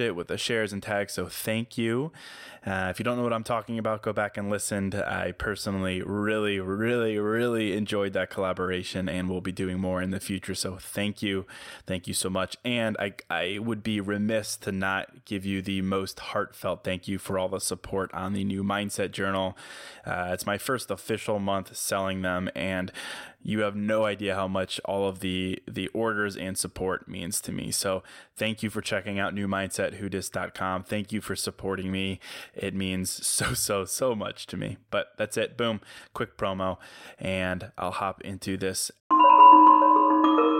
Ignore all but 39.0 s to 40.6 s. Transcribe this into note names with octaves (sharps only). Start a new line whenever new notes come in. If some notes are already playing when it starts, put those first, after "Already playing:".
D#4 C6
C#5 B5
A#5
G#4 B5
D#4
D#4 C6
C#5
G#4
D#4
D#4 D6
A#4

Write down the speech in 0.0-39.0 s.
it with the shares and tags, so thank you. Uh, if you don't know what I'm talking about, go back and listen. I personally really, really, really enjoyed that collaboration and we will be doing more in the future. So thank you. Thank you so much. And I, I would be remiss to not give you the most heartfelt thank you for all the support on the new Mindset Journal. Uh, it's my first official month selling them, and you have no idea how much all of the the orders and support means to me. So thank you for checking out newmindsetwhodis.com. Thank you for supporting me. It means so so so much to me. But that's it. Boom. Quick promo and I'll hop into this